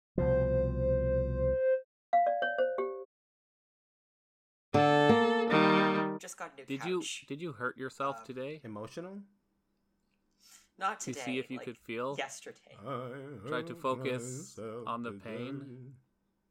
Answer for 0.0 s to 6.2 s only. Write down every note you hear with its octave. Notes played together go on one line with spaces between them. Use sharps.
C2 B2 F3 C5
F5
D5
C#5
C5
G4
D3 A4
A#3
D#3 G3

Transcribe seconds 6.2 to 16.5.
just got new Did couch. you did you hurt yourself Uh, today Emotional? Not today. to see if you like could feel yesterday. Try to focus on the pain.